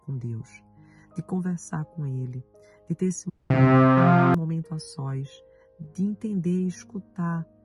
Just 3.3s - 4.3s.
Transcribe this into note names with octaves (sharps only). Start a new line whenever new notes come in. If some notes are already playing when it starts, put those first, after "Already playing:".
C3
C3
F3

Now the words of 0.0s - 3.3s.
com Deus, de conversar com Ele, de ter esse